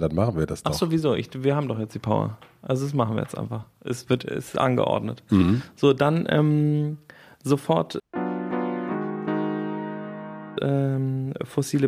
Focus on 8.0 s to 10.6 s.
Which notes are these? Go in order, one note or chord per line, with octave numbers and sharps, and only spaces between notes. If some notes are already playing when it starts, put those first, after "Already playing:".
F#3 B3 D4 F4
F#3 B3 D4 F4
D#3 G#3 D#4 F#4
D#3 G#3 D#4 F#4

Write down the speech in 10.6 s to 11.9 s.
ähm, fossile